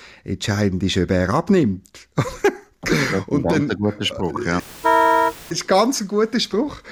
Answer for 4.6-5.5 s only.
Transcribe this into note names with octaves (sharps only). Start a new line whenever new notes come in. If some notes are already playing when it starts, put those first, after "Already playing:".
E4 A#4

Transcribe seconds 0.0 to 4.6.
Entscheidend ist, ob er abnimmt. und dann, ein guter Spruch, ja.